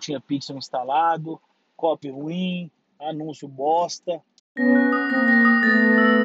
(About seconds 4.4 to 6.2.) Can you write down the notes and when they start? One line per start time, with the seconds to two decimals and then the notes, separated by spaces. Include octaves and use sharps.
4.57 B3 C#4 A#6
4.75 F#6
4.93 D#6
5.10 A#3 C4 A#6
5.28 A#6
5.45 D#6
5.63 A3 B3 A6
5.80 A6
5.98 E6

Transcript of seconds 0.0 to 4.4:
tinha pixel instalado, copy ruim, anúncio bosta,